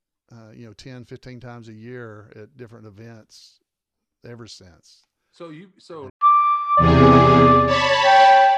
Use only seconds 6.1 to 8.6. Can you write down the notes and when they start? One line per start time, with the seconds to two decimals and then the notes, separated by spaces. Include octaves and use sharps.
6.23 D6
6.78 E2 C3 G#4 D5
7.66 C#5 A5 B5
8.05 G5